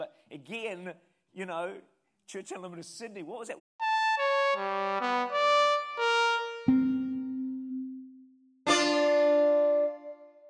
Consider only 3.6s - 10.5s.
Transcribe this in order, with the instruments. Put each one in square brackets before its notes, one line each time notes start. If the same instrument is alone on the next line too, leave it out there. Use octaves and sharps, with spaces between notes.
[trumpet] A5
C#5
G3
B3
D5
A#4
[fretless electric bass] C4
[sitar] D4 F4 D5